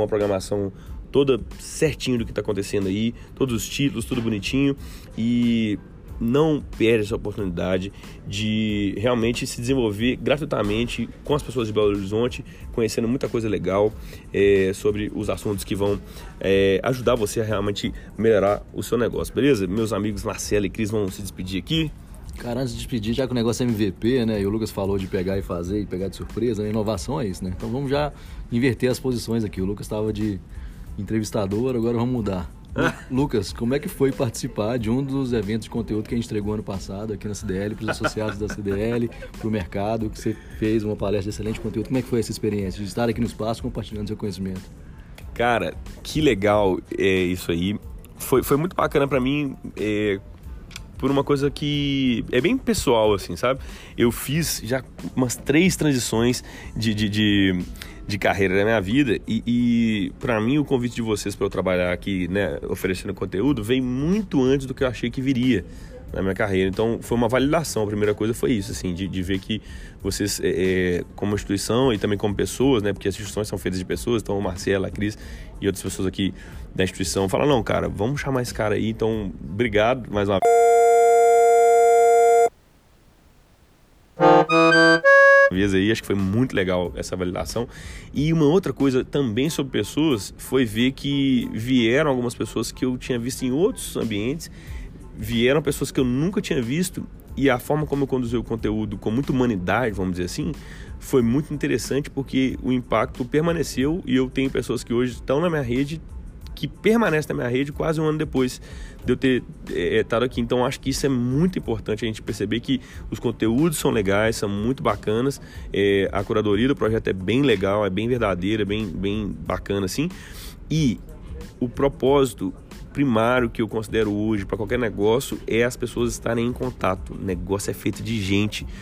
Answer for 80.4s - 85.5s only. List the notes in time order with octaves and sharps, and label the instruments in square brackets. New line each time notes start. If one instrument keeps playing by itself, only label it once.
[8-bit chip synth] A#4 F5
[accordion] D#3 F3
E3 D#6
E3 G6
C#5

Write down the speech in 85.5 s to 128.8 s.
vez aí. Acho que foi muito legal essa validação. E uma outra coisa também sobre pessoas foi ver que vieram algumas pessoas que eu tinha visto em outros ambientes, vieram pessoas que eu nunca tinha visto e a forma como eu conduzi o conteúdo com muita humanidade, vamos dizer assim, foi muito interessante porque o impacto permaneceu e eu tenho pessoas que hoje estão na minha rede que permanecem na minha rede quase um ano depois de eu ter é, estado aqui. Então acho que isso é muito importante a gente perceber que os conteúdos são legais, são muito bacanas, é, a curadoria do projeto é bem legal, é bem verdadeira, bem, bem bacana assim. E o propósito primário que eu considero hoje para qualquer negócio é as pessoas estarem em contato. O negócio é feito de gente